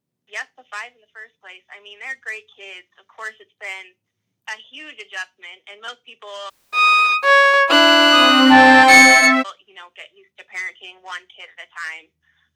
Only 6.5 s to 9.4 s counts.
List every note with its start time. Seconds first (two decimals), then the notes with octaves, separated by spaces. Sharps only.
6.75 D#6
7.25 C#5
7.70 D4 E4 F#6
8.12 C4 D#6
8.50 G5 A5
8.88 E5 A6 C#7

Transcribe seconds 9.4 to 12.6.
you know, get used to parenting one kid at a time.